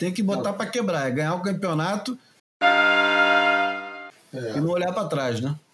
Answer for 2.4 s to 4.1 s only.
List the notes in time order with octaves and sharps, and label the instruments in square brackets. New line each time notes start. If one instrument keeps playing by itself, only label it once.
[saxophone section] G2 D#4 F5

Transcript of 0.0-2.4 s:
Tem que botar para quebrar, é ganhar o campeonato